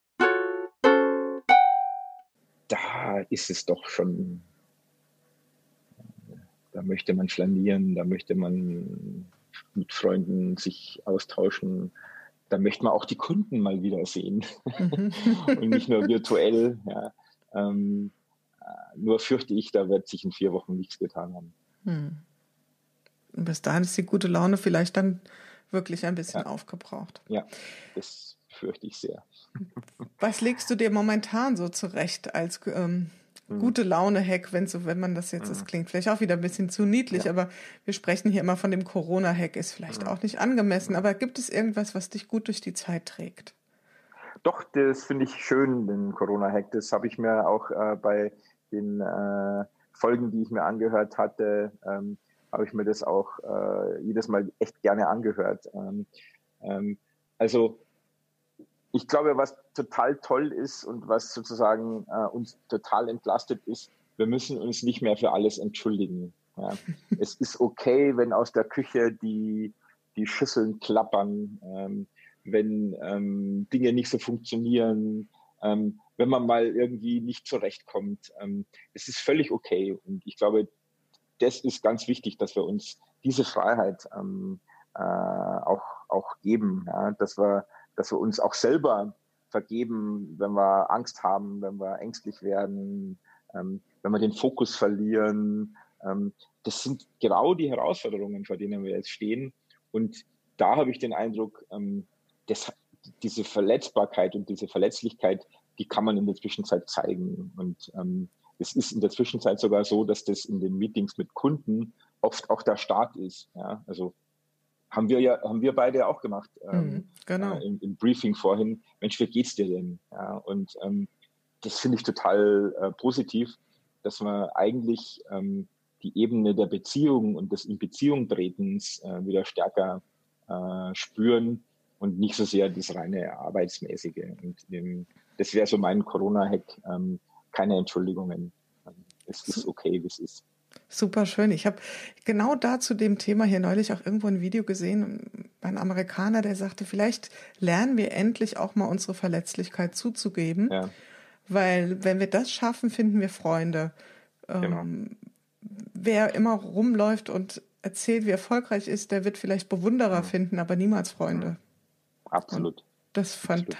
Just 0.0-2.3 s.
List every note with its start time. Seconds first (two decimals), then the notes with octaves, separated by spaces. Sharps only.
0.20 F4 F#4 A4 C#5
0.84 C#4 F#4 A4 C5
1.49 F#5 G5